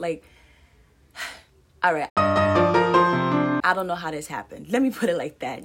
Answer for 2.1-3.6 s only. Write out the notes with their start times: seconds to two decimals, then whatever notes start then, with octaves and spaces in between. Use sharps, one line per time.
2.17 G2 D#5 D#6
2.36 G2 D#5 D#6
2.55 F3 D5 D6
2.74 F3 A#4 A#5
2.94 F3 C5 C6
3.13 C3
3.31 D4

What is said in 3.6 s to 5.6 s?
I don't know how this happened. Let me put it like that.